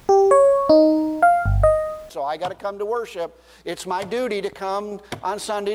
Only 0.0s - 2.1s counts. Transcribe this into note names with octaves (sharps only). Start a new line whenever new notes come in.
G4
C#5
D#4
F5
G1
D#5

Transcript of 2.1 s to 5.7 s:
So I got to come to worship. It's my duty to come on Sunday